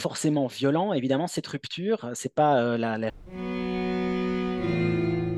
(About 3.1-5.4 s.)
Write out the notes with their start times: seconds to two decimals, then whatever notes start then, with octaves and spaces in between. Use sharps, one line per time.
3.30 F#3 B3
4.59 E2 A2 F4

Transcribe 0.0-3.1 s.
forcément violent, évidemment, cette rupture. C'est pas la,